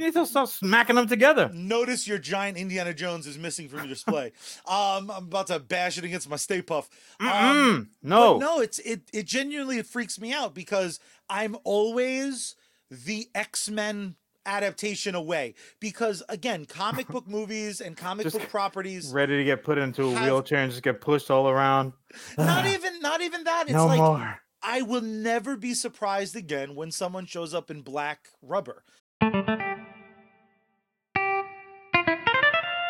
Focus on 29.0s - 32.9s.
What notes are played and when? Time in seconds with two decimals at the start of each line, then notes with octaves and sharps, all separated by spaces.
29.22 A3
29.34 G3
29.48 A3
29.60 G4
31.16 G4
31.94 F4
32.07 E4
32.27 A#4
32.34 C5
32.43 D5
32.54 E5
32.63 F5